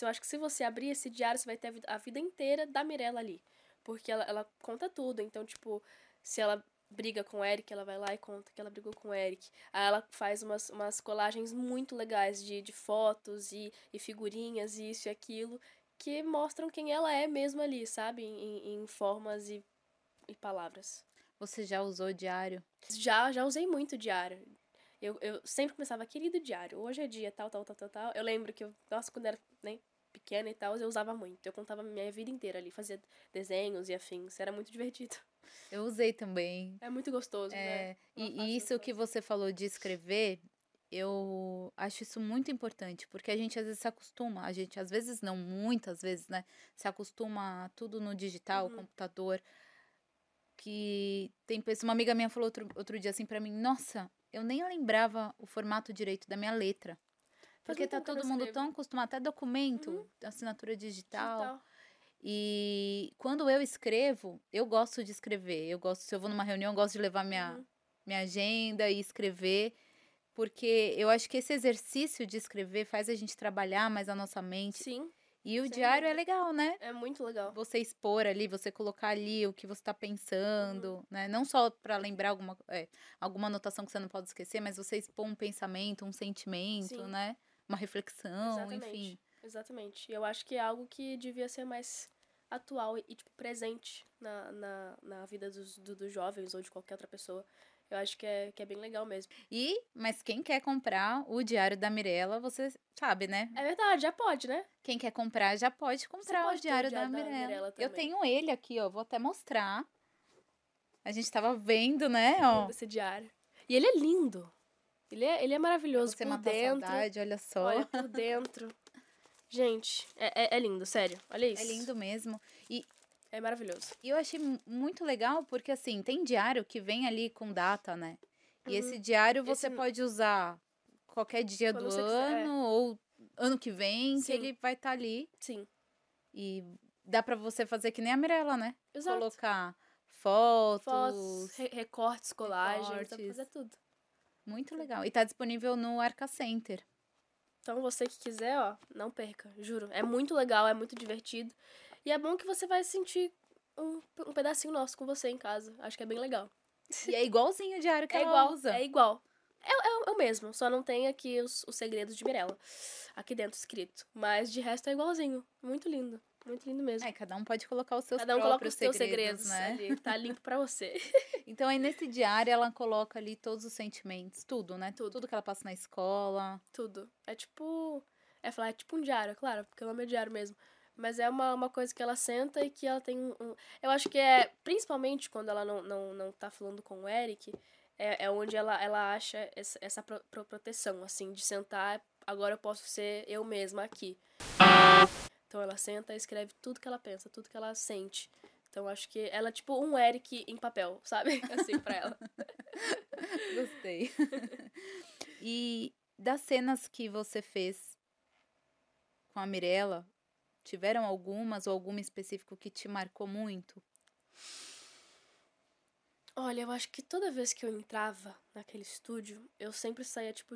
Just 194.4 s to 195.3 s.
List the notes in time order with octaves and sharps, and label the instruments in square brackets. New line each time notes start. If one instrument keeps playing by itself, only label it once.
[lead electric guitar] F#3 G4